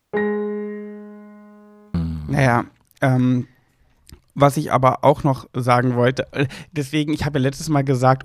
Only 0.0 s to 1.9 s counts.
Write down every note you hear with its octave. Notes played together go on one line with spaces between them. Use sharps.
G#3 A#6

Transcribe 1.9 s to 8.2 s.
Mm. Naja, ähm, was ich aber auch noch sagen wollte, äh, deswegen, ich habe ja letztes Mal gesagt,